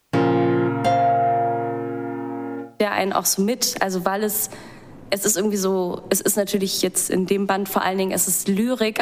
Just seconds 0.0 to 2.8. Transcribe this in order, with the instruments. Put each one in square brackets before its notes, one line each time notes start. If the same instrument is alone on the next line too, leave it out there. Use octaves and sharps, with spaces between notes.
[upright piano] A#2 C#3 [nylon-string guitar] F3
[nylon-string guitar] C5 F5